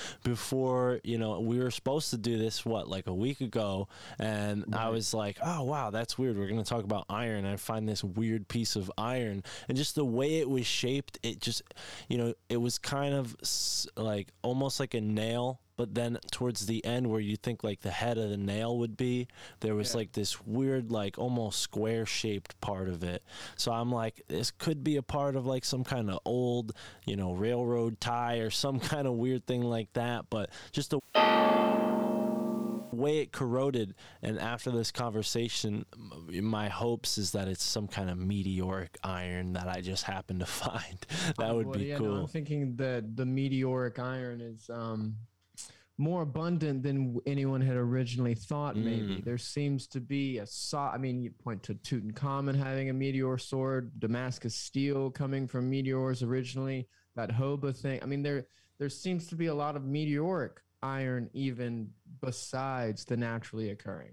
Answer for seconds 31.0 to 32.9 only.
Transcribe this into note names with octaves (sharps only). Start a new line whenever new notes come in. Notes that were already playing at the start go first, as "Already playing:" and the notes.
C#2 A#2 A4 D#5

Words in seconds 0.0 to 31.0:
before you know we were supposed to do this. What like a week ago, and right. I was like, oh wow, that's weird. We're gonna talk about iron. I find this weird piece of iron, and just the way it was shaped, it just you know it was kind of like almost like a nail but then towards the end where you think like the head of the nail would be there was yeah. like this weird like almost square shaped part of it. So i'm like this could be a part of like some kind of old you know railroad tie or some kind of weird thing like that but just the